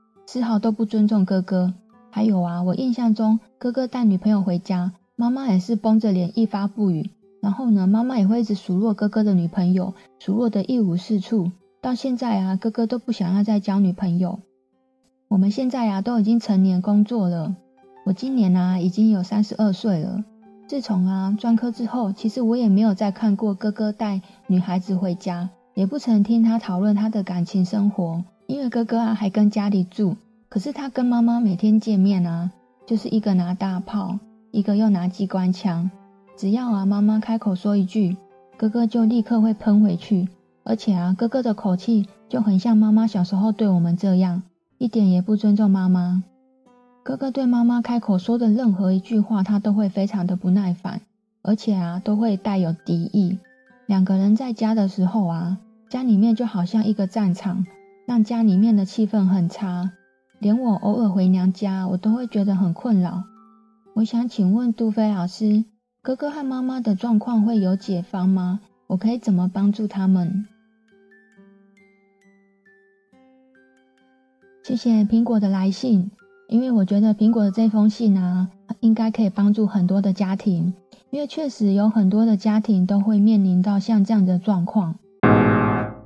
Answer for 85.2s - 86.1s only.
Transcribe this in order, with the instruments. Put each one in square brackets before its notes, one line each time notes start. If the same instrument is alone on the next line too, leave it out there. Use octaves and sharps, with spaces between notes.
[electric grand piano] A1 G#2 B2 G#3